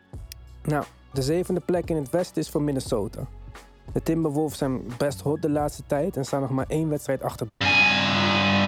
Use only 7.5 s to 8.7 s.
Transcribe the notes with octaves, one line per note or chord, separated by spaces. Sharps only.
G2 G#5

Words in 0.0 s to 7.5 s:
Nou, de zevende plek in het westen is voor Minnesota. De Timberwolves zijn best hot de laatste tijd en staan nog maar één wedstrijd achter